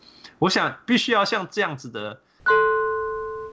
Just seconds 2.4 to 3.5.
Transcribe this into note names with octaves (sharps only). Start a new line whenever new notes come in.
A4 C6 F#6